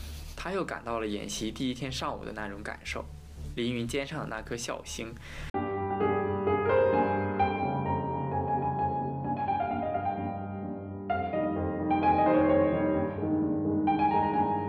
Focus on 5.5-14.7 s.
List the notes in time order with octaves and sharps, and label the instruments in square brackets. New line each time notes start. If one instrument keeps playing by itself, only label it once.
[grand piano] G2 G4
G3
G4
G2 G#4
G3
G2 G#4
A#4
G3 C5
G2 G#5
G3
F2 G5
C#3 G3
F2 A#5
C#3 G3
F2 G#5
G#5
C#3 G3
G#5
F2 G#5
C#3 G3
G2 G#5
G#5
G3 G5
F5
G2 F5
D#5
G3 F5
G5
G2
G3
G2
G3
F2 F5
D#3 G3 D#5
F2
D#3 G3
G5
F2 G#5
D#5
D#3 C5
G3 C#5
C5
F2 C#5
D#3 G3
G2
D#3 G#3
G2
D#3 G#3
G2 G5
G#5
D#3 G#3 A#5
A#5
G2 G#5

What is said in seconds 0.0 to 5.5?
他又感到了演习第一天上午的那种感受，凌云肩上的那颗笑星，